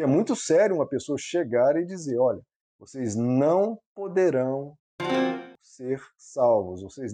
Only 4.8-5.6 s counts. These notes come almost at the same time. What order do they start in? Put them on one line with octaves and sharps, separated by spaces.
F3 F#4 C4 A#3